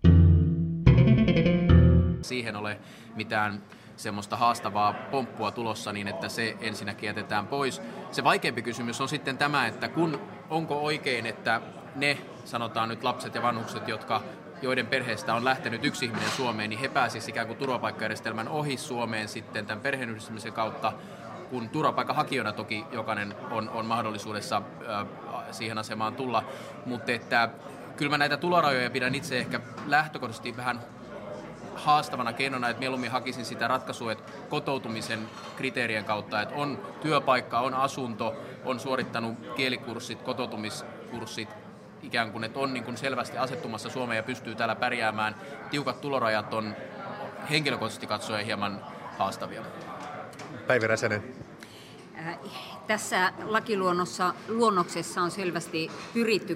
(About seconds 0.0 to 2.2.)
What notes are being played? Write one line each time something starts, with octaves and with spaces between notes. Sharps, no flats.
F2 D3 E3
C2 B2 E3
F3
A3
A3
F3
E3
F3
E2 B2